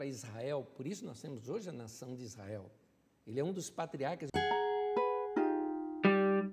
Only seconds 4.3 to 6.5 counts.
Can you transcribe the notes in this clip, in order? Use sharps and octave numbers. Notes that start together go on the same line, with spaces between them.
G#4 F#5
A#5
B4
D#4 F4 G4
G3